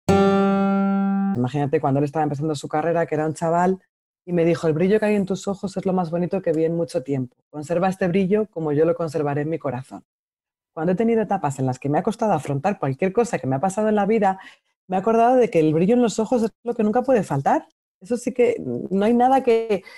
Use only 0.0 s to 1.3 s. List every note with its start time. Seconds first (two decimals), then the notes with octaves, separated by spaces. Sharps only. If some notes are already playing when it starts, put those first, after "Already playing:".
0.09 G3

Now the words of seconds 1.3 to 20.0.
Imagínate cuando él estaba empezando su carrera, que era un chaval, y me dijo, el brillo que hay en tus ojos es lo más bonito que vi en mucho tiempo. Conserva este brillo como yo lo conservaré en mi corazón. Cuando he tenido etapas en las que me ha costado afrontar cualquier cosa que me ha pasado en la vida, me he acordado de que el brillo en los ojos es lo que nunca puede faltar. Eso sí que no hay nada que,